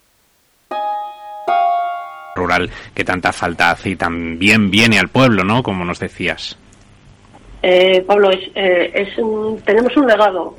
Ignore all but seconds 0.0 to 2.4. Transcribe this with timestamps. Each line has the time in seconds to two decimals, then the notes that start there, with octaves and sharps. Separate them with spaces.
0.71 D#5 G#5
1.48 F5 G5 C#6 D#6